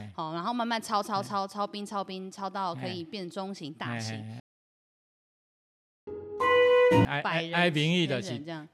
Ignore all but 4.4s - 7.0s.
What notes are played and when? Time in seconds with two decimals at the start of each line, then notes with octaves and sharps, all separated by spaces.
6.07 G#4
6.40 B4 C6
6.91 A#1 F#2 A2 A#5